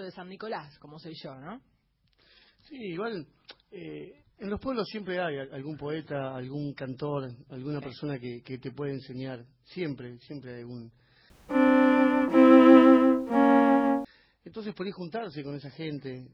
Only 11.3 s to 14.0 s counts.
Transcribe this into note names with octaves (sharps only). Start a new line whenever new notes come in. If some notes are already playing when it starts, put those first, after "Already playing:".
C4 D4
C4 E4
A#3 C#4